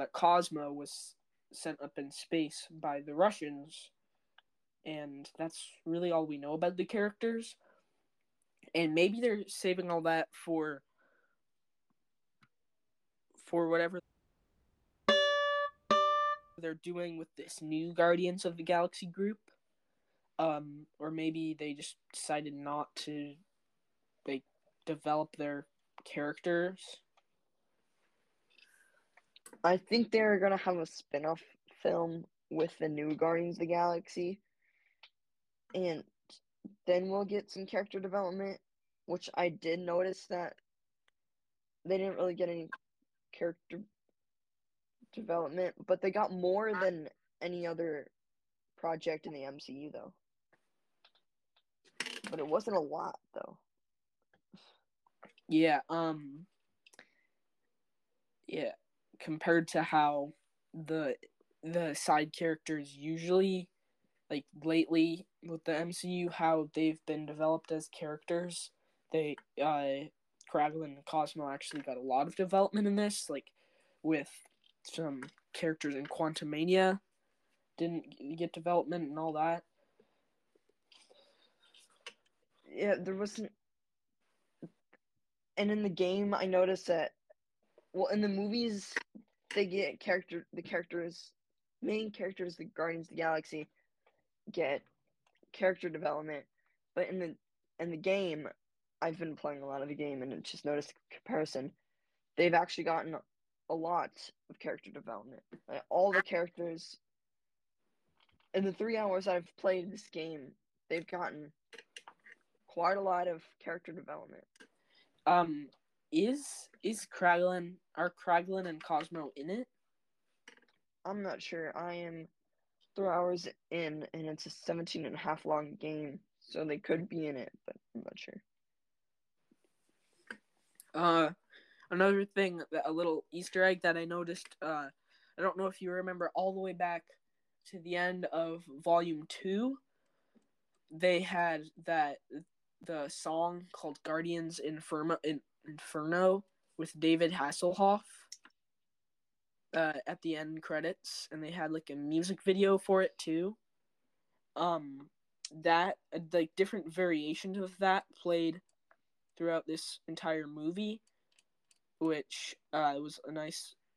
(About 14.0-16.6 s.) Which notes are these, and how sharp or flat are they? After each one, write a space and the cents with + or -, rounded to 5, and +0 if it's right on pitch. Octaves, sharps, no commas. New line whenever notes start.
D5 -30
D5 +10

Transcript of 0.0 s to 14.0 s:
that Cosmo was sent up in space by the Russians, and that's really all we know about the characters. And maybe they're saving all that for for whatever